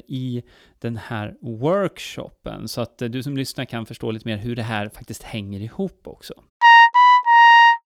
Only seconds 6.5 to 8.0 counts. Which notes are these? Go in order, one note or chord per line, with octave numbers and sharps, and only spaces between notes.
A#5
B5
A#5